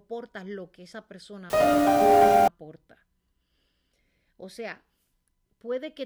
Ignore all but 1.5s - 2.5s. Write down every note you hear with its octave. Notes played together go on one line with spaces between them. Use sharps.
D#5
D4 F5
G5
G#3
F5
G5
F5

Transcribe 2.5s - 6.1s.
aporta. O sea, puede que